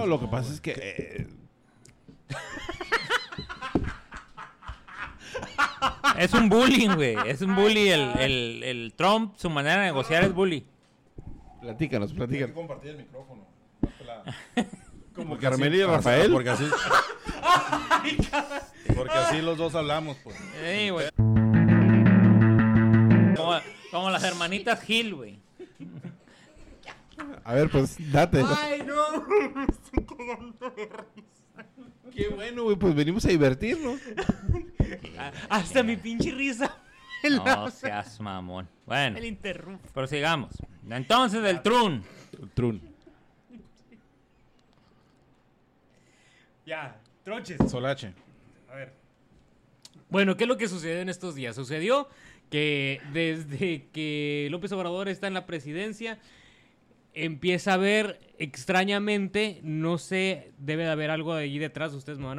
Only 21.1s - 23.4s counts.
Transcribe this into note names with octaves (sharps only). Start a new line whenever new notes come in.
A2
A2
A2 E3
A2 F3
F#3
A2 G3
A2 F#3 G#3
A2
A2
A2
A2
A2
A2 F3 G3